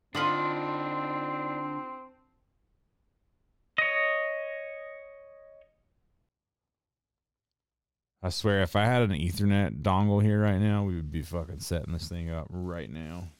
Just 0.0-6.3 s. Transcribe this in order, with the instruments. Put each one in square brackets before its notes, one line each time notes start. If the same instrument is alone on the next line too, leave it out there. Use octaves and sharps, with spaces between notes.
[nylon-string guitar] D3 [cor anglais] C4 [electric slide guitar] D4 D#4 [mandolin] F4 B5 D#6
[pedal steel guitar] C#5 D#5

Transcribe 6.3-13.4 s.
I swear, if I had an Ethernet dongle here right now, we would be fucking setting this thing up right now.